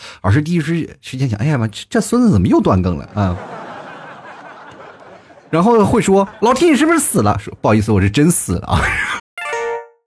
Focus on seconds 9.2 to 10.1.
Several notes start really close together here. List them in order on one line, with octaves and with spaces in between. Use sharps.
F5 A5 D5 F#5 A#4